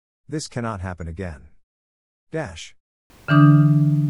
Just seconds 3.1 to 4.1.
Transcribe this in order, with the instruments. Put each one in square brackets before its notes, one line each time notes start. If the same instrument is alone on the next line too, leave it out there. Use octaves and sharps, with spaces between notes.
[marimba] D3 E3 D4 D#6